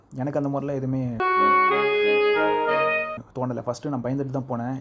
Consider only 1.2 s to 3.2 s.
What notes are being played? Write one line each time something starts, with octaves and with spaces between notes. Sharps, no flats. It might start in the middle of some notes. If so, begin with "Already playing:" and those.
Already playing: F#4
G#2 G#3 C#4
C#3 G#3 C#4 G#4
G#2 G#3 C#4
G#2 D#3 G#3 A#4
C#3 F#3 A#3 C#4 D#5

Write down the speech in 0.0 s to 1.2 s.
எனக்கு அந்த மாதிரிலாம் எதுவுமே